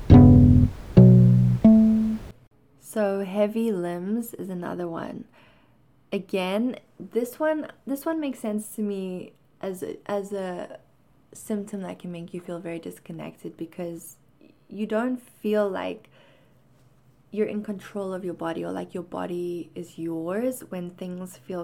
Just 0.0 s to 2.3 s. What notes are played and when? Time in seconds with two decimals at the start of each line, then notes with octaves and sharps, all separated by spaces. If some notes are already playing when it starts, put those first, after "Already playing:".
0.10 E1 G2 C#3 B3
0.97 B2 F#3
1.64 A3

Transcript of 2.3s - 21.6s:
So, heavy limbs is another one again, this one this one makes sense to me as a, as a symptom that can make you feel very disconnected because you don't feel like you're in control of your body or like your body is yours when things feel